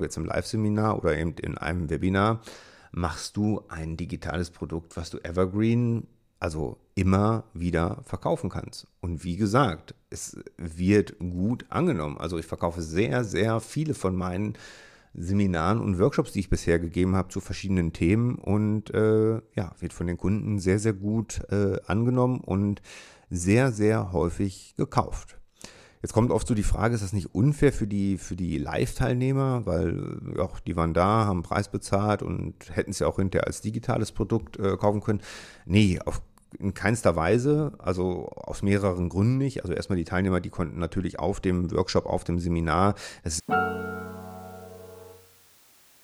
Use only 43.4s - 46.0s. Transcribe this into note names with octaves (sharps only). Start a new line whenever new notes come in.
F#2 A3 F#5 E6 F6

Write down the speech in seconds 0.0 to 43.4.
jetzt im Live-Seminar oder eben in einem Webinar, machst du ein digitales Produkt, was du evergreen also immer wieder verkaufen kannst. Und wie gesagt, es wird gut angenommen. Also ich verkaufe sehr, sehr viele von meinen Seminaren und Workshops, die ich bisher gegeben habe zu verschiedenen Themen und äh, ja, wird von den Kunden sehr, sehr gut äh, angenommen und sehr, sehr häufig gekauft. Jetzt kommt oft so die Frage, ist das nicht unfair für die, für die Live-Teilnehmer, weil ja, die waren da, haben Preis bezahlt und hätten ja auch hinterher als digitales Produkt äh, kaufen können. Nee, auf in keinster Weise, also aus mehreren Gründen nicht. Also erstmal die Teilnehmer, die konnten natürlich auf dem Workshop, auf dem Seminar, es ist